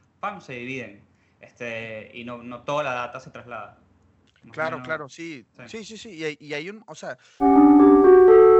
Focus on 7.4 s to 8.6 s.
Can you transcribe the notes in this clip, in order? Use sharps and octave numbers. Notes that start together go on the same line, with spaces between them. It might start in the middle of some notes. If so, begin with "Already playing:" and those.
Already playing: C#4 G4 F#5
D4
G4
F#4
A4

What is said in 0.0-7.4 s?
¡pam!, se dividen. Este, y no, no toda la data se traslada. Claro, menos- claro, sí, sí. sí, sí, sí, y hay, y hay un, o sea,